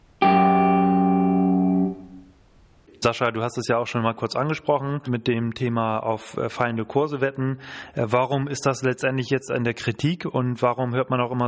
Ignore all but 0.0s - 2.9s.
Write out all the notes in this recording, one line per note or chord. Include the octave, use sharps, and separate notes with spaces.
F#2 G4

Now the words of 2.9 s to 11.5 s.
Sascha, du hast es ja auch schon mal kurz angesprochen mit dem Thema auf äh, fallende Kurse wetten. Äh, warum ist das letztendlich jetzt in der Kritik und warum hört man auch immer